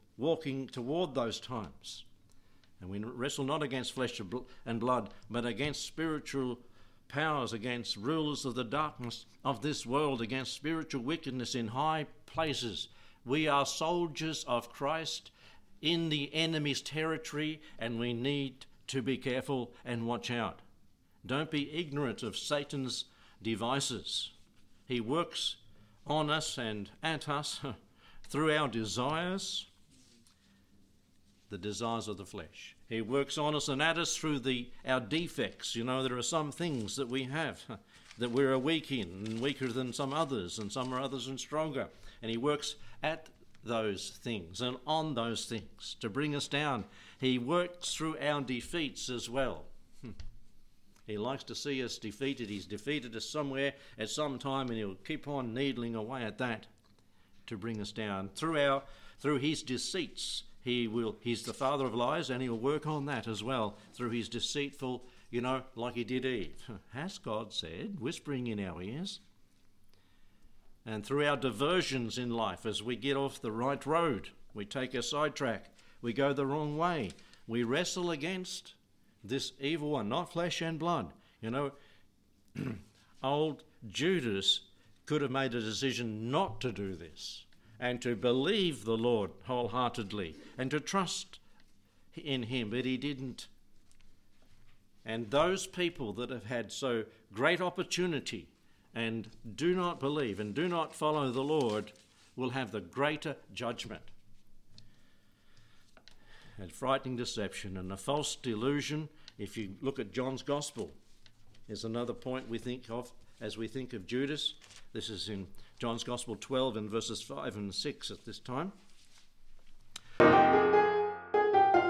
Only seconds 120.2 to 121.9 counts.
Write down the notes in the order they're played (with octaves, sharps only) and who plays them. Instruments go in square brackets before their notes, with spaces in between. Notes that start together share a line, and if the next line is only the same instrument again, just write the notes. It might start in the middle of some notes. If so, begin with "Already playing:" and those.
Already playing: [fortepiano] F2 C3 F3 A#3 D#4
[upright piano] G4 G5
G#4 G#5
G#4 G#5
G#4 G#5
G4 G5
F4 F5